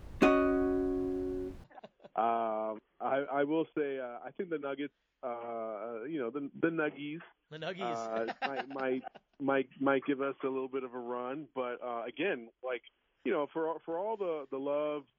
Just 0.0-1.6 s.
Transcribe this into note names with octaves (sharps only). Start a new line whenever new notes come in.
C#4 F#4 D#5